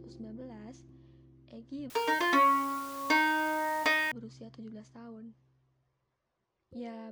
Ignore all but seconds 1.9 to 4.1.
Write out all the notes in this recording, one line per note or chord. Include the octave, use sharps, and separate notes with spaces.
A#4
D#4
F4
C#4
D#4
D#4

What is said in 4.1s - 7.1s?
berusia 17 tahun. Ya